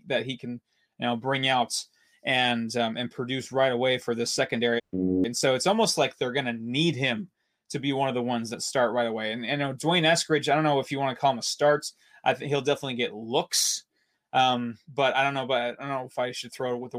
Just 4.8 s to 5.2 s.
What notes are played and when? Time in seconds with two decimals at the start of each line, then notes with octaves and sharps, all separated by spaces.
4.93 F#2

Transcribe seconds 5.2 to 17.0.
And so it's almost like they're going to need him to be one of the ones that start right away. And, and you know, D'Wayne Eskridge, I don't know if you want to call him a starts. I think he'll definitely get looks. Um, but I don't know, but I don't know if I should throw with the